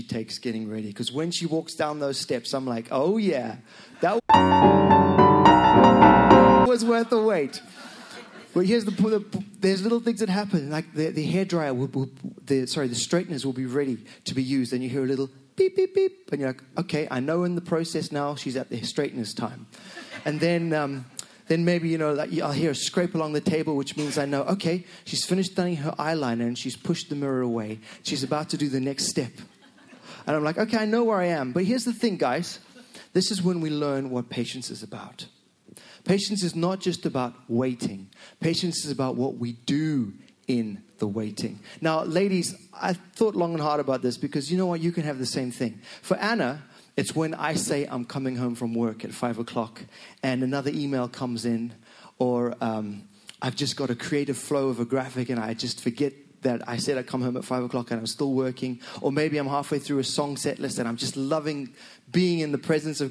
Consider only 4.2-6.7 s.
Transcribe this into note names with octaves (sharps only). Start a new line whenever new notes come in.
A5
F#2 A#5
A5
D3 G3 G#5
F#2 A5
D3 G3 B5
B1 A#5
A5
A#2 G3 C4
A#5
B1 A5
A#2 G3 C4 A#5